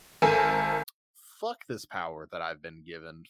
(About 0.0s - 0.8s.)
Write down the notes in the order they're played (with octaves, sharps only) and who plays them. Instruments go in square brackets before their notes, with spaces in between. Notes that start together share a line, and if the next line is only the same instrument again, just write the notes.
[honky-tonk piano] G#1 A4 A#4 G#5 A5